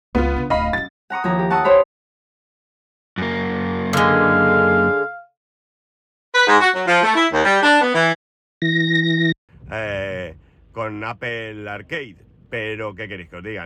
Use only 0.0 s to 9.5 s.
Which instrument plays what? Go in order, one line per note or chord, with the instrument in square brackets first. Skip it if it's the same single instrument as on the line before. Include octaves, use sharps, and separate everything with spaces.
[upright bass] C#2 C4 [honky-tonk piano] B3 F4
[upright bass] C#3 D4
[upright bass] D1 G#2 [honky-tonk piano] D#5 F5 B5
[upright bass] F#3 C#4 [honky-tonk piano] A6
[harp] F#5 A#5 C#6 D#6
D#2 F3 E4 A#5
G4
F#5 A5 C#6 D#6 E6
D#4 G4 C5 C#5 B5
[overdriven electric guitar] F#2 A#3
[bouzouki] D3 G#3 [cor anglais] F5
[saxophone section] B4
G#2
F#4
F#3
F3
A3
E4
D#2
G3
D4
B3
E3
[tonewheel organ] E3 A#6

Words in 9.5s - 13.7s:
eh, con Apple Arcade pero, ¿qué queréis que os diga?